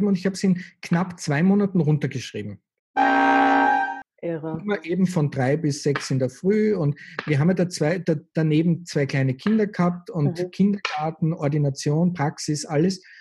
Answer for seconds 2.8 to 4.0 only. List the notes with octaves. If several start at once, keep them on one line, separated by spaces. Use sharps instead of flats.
B1 C#4 G5 G#5 A#5